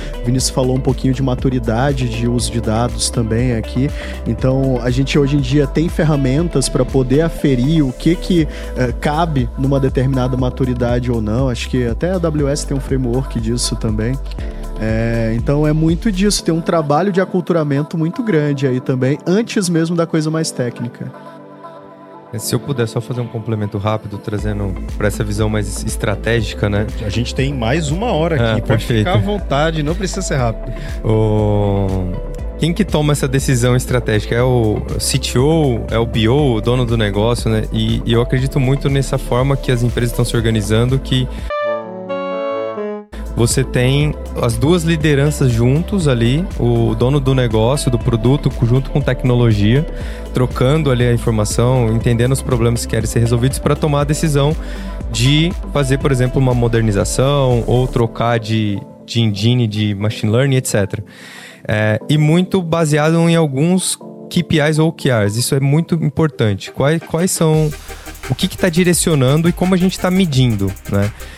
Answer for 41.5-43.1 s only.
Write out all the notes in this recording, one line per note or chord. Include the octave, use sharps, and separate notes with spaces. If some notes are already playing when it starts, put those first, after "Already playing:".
Already playing: D5
A2
F#3
C#4 C#5
A3
A2
G#3